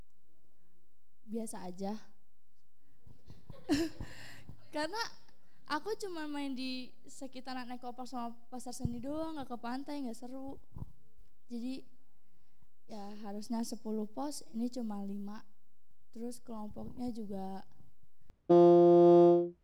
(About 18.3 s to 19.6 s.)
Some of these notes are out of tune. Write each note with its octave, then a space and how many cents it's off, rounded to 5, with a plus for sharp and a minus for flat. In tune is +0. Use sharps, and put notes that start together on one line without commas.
F3 -15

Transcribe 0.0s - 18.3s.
biasa aja. Karena aku cuma main di sekitaran naik sama pasar seni doang nggak ke pantai nggak seru. Jadi ya harusnya 10 pos ini cuma 5 terus kelompoknya juga